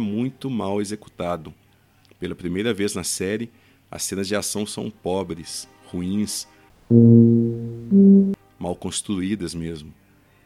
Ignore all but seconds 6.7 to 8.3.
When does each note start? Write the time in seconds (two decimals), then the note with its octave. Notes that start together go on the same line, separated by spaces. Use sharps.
6.91 A#2
7.91 G3